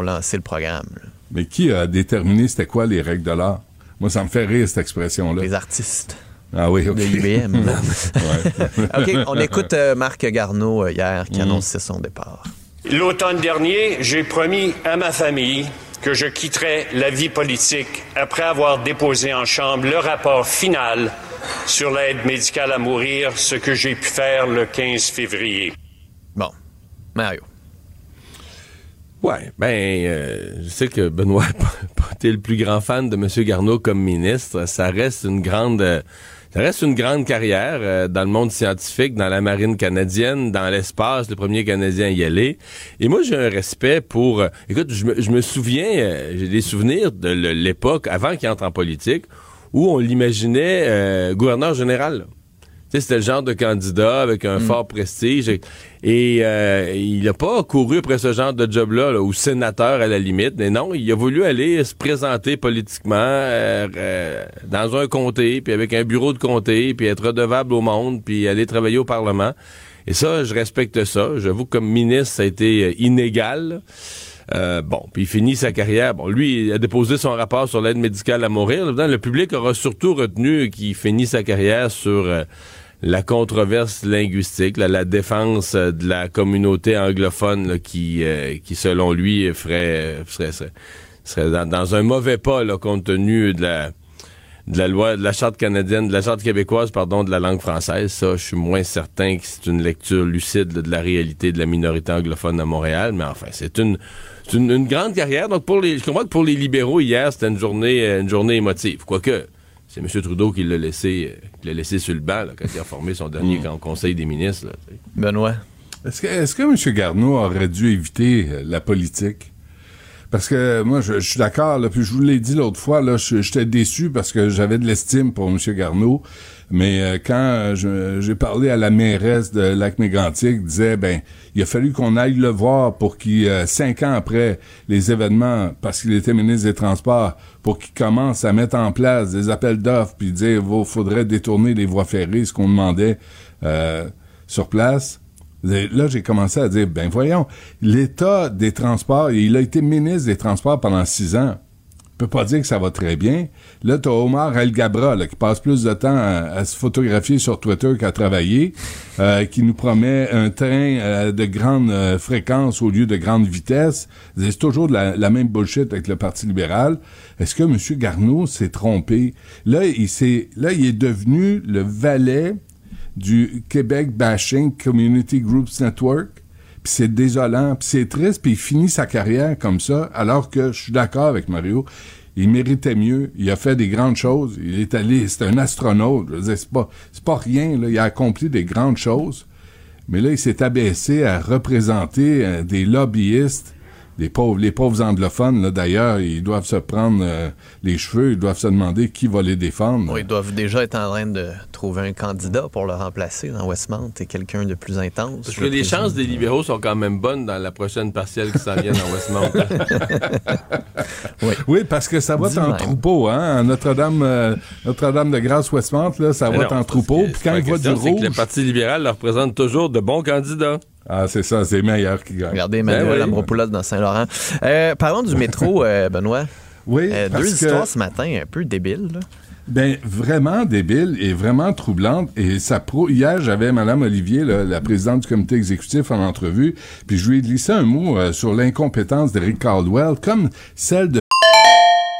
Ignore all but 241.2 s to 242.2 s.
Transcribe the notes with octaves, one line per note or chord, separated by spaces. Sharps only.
C6
E5
A5
F5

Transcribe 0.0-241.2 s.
lancé le programme. là. Mais qui a déterminé c'était quoi les règles de l'art? Moi, ça me fait rire, cette expression-là. Les artistes Ah oui, OK. de IBM. Ouais. OK, on écoute euh, Marc Garneau euh, hier qui annonçait son départ. L'automne dernier, j'ai promis à ma famille que je quitterais la vie politique après avoir déposé en Chambre le rapport final sur l'aide médicale à mourir, ce que j'ai pu faire le 15 février. Bon, Mario. Ouais, ben, euh, je sais que Benoît n'a pas été le plus grand fan de M. Garneau comme ministre. Ça reste une grande, euh, reste une grande carrière euh, dans le monde scientifique, dans la marine canadienne, dans l'espace, le premier Canadien à y aller. Et moi, j'ai un respect pour. euh, écoute, je me, souviens, euh, j'ai des souvenirs de l'époque avant qu'il entre en politique où on l'imaginait euh, gouverneur général. C'était le genre de candidat avec un fort prestige. Et, et, euh, il n'a pas couru après ce genre de job-là, là, ou sénateur à la limite. Mais non, il a voulu aller se présenter politiquement euh, euh, dans un comté, puis avec un bureau de comté, puis être redevable au monde, puis aller travailler au Parlement. Et ça, je respecte ça. J'avoue que comme ministre, ça a été euh, inégal. Euh, bon, puis il finit sa carrière. Bon, lui, il a déposé son rapport sur l'aide médicale à mourir. Le public aura surtout retenu qu'il finit sa carrière sur euh, la controverse linguistique, la défense euh, de la communauté anglophone euh, qui, selon lui, ferait, serait, serait, dans, un mauvais pas compte tenu de la loi, de la charte canadienne, de la charte québécoise, pardon, de la langue française. Ça, je suis moins certain que c'est une lecture lucide de la réalité de la minorité anglophone à Montréal. Mais enfin, c'est une, une, grande carrière. Donc, pour les, je comprends que pour les libéraux, hier, c'était une journée, euh, une journée émotive. Quoique, c'est M. Trudeau qui l'a laissé, euh, qui l'a laissé sur le banc là, quand il a formé son dernier con- conseil des ministres. là. Benoît? Est-ce que, M. Garneau aurait dû éviter euh, la politique? Parce que moi, je, je suis d'accord, puis je vous l'ai dit l'autre fois, là, j'étais déçu parce que j'avais de l'estime pour M. Garneau, mais euh, quand euh, j'ai parlé à la mairesse de Lac-Mégantic, disait, ben, il a fallu qu'on aille le voir pour qu'il, euh, cinq ans après les événements, parce qu'il était ministre des Transports, pour qu'il commence à mettre en place des appels d'offres, puis dire, il faudrait détourner les voies ferrées, ce qu'on demandait sur place. Là, j'ai commencé à dire, ben voyons, l'État des transports, il a été ministre des Transports pendant six ans. Peut pas dire que ça va très bien. Là, t'as Omar El Gabra, qui passe plus de temps à, à se photographier sur Twitter qu'à travailler, euh, qui nous promet un train euh, de grande euh, fréquence au lieu de grande vitesse. C'est toujours de la, la même bullshit avec le Parti libéral. Est-ce que M. Garneau s'est trompé? Là, il s'est, là, il est devenu le valet du Québec Bashing Community Groups Network. Puis c'est désolant, puis c'est triste, puis il finit sa carrière comme ça, alors que je suis d'accord avec Mario. Il méritait mieux. Il a fait des grandes choses. Il est allé, c'est un astronaute. Je C'est pas, c'est pas rien. Là. Il a accompli des grandes choses. Mais là, il s'est abaissé à représenter euh, des lobbyistes, pauvres, les pauvres anglophones. Là, d'ailleurs, ils doivent se prendre euh, les cheveux. Ils doivent se demander qui va les défendre. Oui, ils doivent déjà être en train de trouver un candidat pour le remplacer dans Westmount et quelqu'un de plus intense. Parce que les présume. chances des libéraux sont quand même bonnes dans la prochaine partielle qui s'en vient dans Westmount. Oui, parce que ça va être en troupeau, hein. Notre-Dame, euh, Notre-Dame de Grâce Westmount, là, ça va être en troupeau. Puis quand il voit du que rouge. le Parti libéral leur présente toujours de bons candidats. Ah, c'est ça, c'est meilleur qui gagne. Regardez Ben Emmanuel oui. Ambropoulos dans Saint-Laurent. Euh, parlons du métro, euh, Benoît. Oui, Euh, deux que- histoires ce matin un peu débiles. là. Ben vraiment débile et vraiment troublante. Et ça pro hier j'avais madame Olivier là, la présidente du comité exécutif en entrevue. Puis je lui ai glissé un mot euh, sur l'incompétence d'Eric Caldwell comme celle de